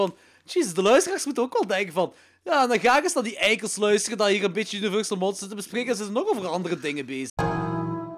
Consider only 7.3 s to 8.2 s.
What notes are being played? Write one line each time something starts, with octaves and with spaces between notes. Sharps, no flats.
A#2 D#3 E3 F#3 E4 G#4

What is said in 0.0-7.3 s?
Want, jezus, de luisteraars moeten ook wel denken van... Ja, dan ga ik eens naar die eikels luisteren dat hier een beetje Universal Monsters te bespreken. en Ze zijn nog over andere dingen bezig.